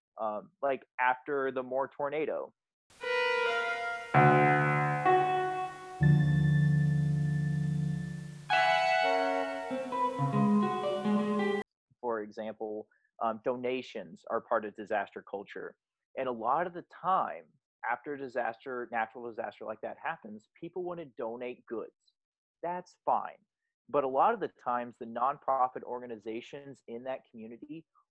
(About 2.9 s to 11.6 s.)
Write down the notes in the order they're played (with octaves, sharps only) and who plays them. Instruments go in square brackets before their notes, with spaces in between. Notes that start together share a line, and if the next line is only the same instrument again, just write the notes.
[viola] A#4 B4
F5
[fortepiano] D2
F#4
[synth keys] D#2 D3 F3 A6
[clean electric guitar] E5 G#5 [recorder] F#5
[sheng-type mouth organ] C#4 A#4
[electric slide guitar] C4
B4
C#3
G#3
F#4
D5
G#3
G#3
G4